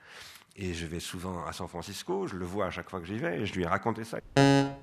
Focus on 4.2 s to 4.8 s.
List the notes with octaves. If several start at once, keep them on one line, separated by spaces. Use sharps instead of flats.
C#3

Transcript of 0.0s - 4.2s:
Et je vais souvent à San Francisco, je le vois à chaque fois que j'y vais, et je lui ai raconté ça.